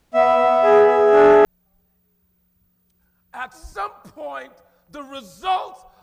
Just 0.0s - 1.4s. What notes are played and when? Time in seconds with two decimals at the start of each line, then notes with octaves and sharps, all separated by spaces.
0.14 B3 E5
0.39 B3
0.63 G#4
0.88 G#4
1.13 D4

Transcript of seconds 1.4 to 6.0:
At some point, the result